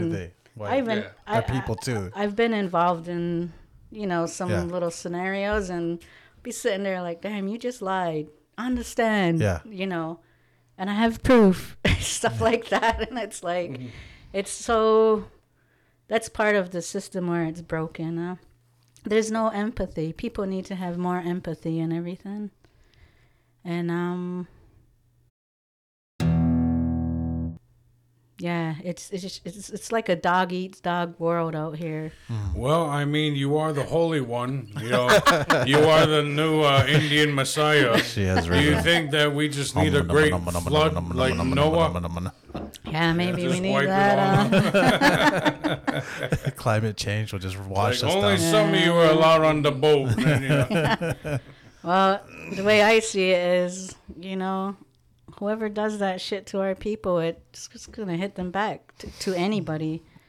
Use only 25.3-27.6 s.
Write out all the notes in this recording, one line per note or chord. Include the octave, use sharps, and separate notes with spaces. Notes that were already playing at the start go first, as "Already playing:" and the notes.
E2 B2